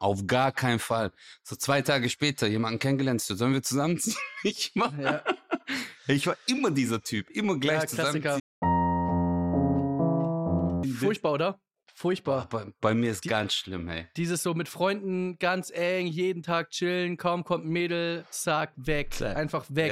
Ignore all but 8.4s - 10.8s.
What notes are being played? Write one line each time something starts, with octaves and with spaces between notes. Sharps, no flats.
F2 A#5
F2
C#3
E3
F2